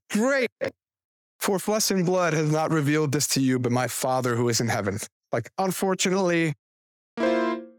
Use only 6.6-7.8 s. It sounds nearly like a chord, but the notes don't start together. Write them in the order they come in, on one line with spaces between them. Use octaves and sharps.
A#3 E4 C5 F4